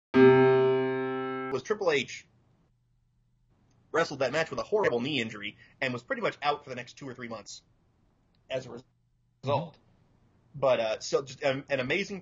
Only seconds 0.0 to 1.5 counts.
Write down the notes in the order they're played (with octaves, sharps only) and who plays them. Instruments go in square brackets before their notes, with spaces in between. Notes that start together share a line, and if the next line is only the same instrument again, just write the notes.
[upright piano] C3